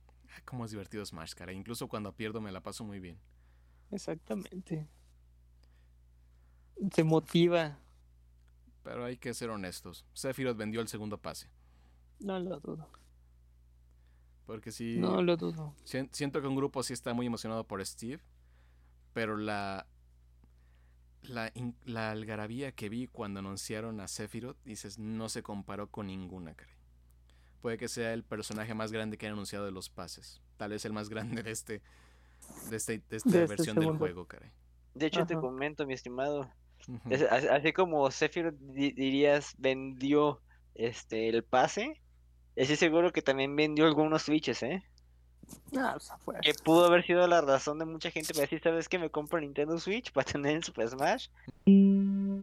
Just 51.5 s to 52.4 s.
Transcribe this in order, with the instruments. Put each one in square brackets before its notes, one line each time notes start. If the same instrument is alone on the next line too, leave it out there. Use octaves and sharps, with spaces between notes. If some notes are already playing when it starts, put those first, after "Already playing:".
[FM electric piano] G3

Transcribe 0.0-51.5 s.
ah, Cómo es divertido Smash, caray. Incluso cuando pierdo me la paso muy bien. Exactamente. Te motiva. Pero hay que ser honestos. Sephiroth vendió el segundo pase. No lo dudo. Porque sí. No lo dudo. sien- Siento que un grupo sí está muy emocionado por Steve. Pero la. La, in- la algarabía que vi cuando anunciaron a Sephiroth, dices, no se comparó con ninguna, caray. Puede que sea el personaje más grande que han anunciado de los pases. Tal vez el más grande de este. De, este, de esta De este versión del juego, caray. De hecho, te comento, mi estimado. Así, así como Sephiroth di- dirías vendió este el pase, estoy seguro que también vendió algunos switches, ¿eh? No, pues. Que pudo haber sido la razón de mucha gente para decir, ¿sabes qué? Me compro Nintendo Switch para tener el Super Smash